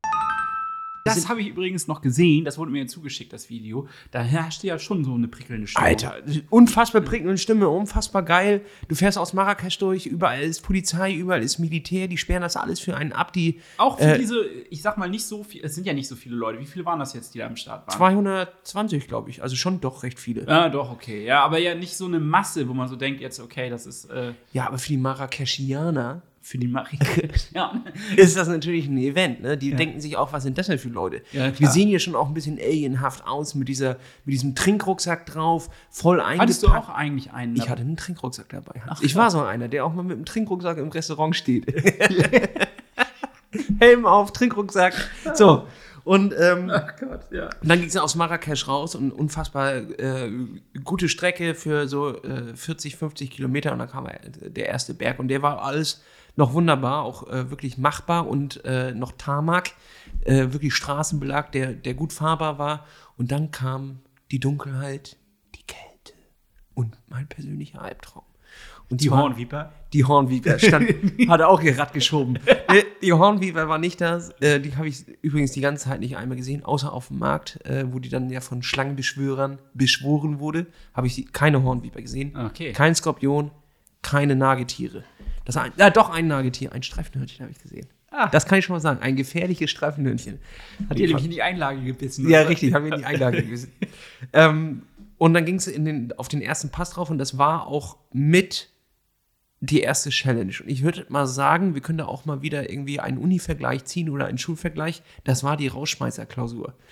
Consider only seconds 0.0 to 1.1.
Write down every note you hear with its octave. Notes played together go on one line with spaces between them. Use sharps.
A5
D#6
E6
G6
E6